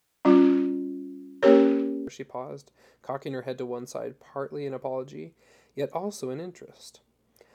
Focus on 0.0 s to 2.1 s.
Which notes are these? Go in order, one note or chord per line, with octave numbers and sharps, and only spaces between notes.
G3 C#4 F4
A#3 C#4 G4 A#4 C#5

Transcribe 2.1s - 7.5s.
She paused, cocking her head to one side, partly in apology, yet also in interest.